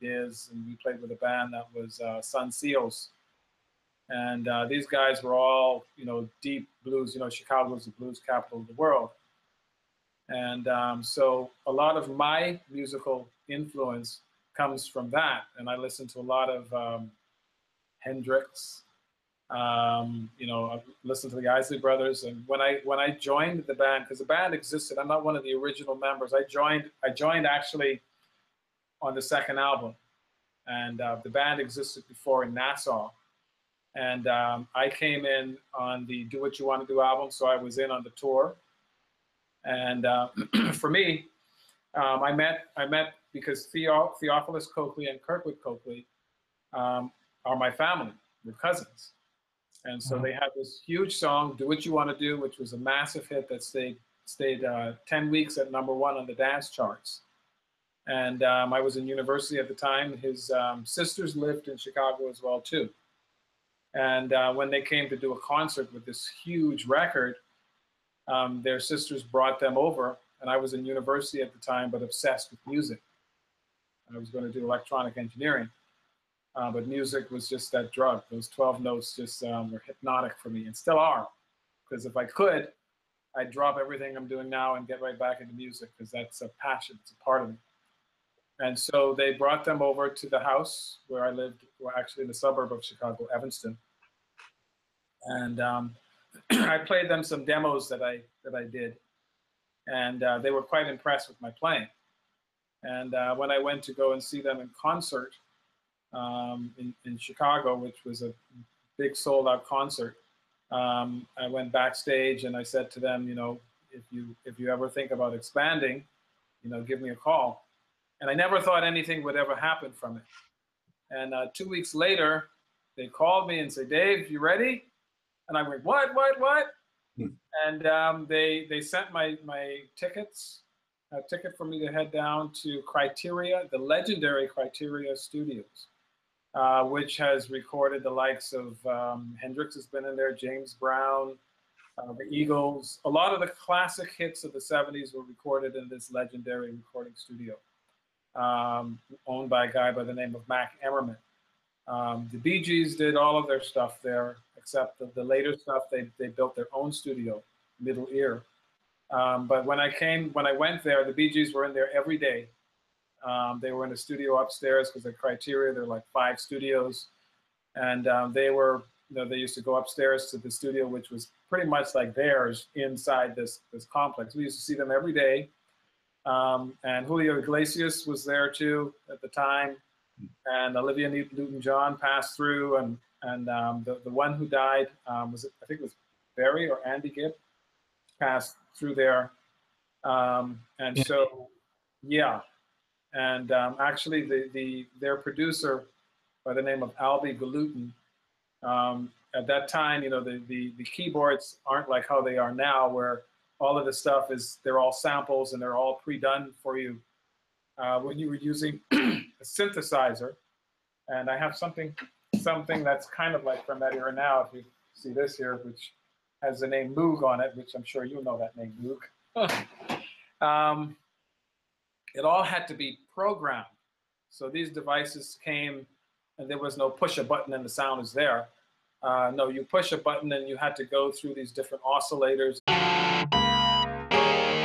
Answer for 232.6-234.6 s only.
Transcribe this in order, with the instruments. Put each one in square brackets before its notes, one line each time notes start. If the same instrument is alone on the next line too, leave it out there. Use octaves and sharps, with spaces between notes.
[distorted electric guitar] D3 F3 [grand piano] F#4 A5
[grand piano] C#2 A#3 [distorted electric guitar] B5
[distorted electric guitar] D#2 A#3 [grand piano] G3 G#4 C#5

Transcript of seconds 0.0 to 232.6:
Dizz, and we played with a band that was uh, Son Seals. And uh, these guys were all, you know, deep blues. You know, Chicago was the blues capital of the world. And um, so a lot of my musical influence comes from that. And I listen to a lot of um, Hendrix, um, you know, I listened to the Isley Brothers, and when I when I joined the band, because the band existed, I'm not one of the original members. I joined I joined actually on the second album, and uh, the band existed before in Nassau, and um, I came in on the Do What You Want to Do album, so I was in on the tour, and uh, for me, um, I met I met because Theo, Theophilus Coakley and Kirkwood Coakley um, are my family, we're cousins. And so they had this huge song, "Do What You Want to Do," which was a massive hit that stayed stayed uh, ten weeks at number one on the dance charts. And um, I was in university at the time. His um, sisters lived in Chicago as well too. And uh, when they came to do a concert with this huge record, um, their sisters brought them over, and I was in university at the time, but obsessed with music. I was going to do electronic engineering. Uh, but music was just that drug. Those 12 notes just um, were hypnotic for me and still are. Because if I could, I'd drop everything I'm doing now and get right back into music because that's a passion, it's a part of me. And so they brought them over to the house where I lived, well, actually in the suburb of Chicago, Evanston. And um, I played them some demos that I that I did, and uh, they were quite impressed with my playing. And uh, when I went to go and see them in concert, um, in, in Chicago, which was a big sold out concert. Um, I went backstage and I said to them, you know, if you if you ever think about expanding, you know, give me a call. And I never thought anything would ever happen from it. And uh, two weeks later, they called me and said, Dave, you ready? And I went, what, what, what? Hmm. And um, they they sent my my tickets, a ticket for me to head down to Criteria, the legendary Criteria Studios. Uh, which has recorded the likes of um, Hendrix has been in there, James Brown, uh, the Eagles. A lot of the classic hits of the 70s were recorded in this legendary recording studio, um, owned by a guy by the name of Mack Emerman. Um, the Bee Gees did all of their stuff there, except the, the later stuff, they, they built their own studio, Middle Ear. Um, but when I came, when I went there, the Bee Gees were in there every day um, they were in a studio upstairs because the criteria, there are like five studios. And um, they were, you know, they used to go upstairs to the studio, which was pretty much like theirs inside this, this complex. We used to see them every day. Um, and Julio Iglesias was there too at the time. And Olivia Newton-John passed through. And, and um, the, the one who died, um, was I think it was Barry or Andy Gibb, passed through there. Um, and so, yeah, and um, actually, the, the their producer, by the name of Albhy Galuten, um, at that time, you know, the, the, the keyboards aren't like how they are now, where all of the stuff is, they're all samples and they're all pre-done for you. Uh, when you were using a synthesizer, and I have something, something that's kind of like from that era now, if you see this here, which has the name Moog on it, which I'm sure you know that name, Moog. um, it all had to be programmed. So these devices came and there was no push a button and the sound is there. Uh, no, you push a button and you had to go through these different oscillators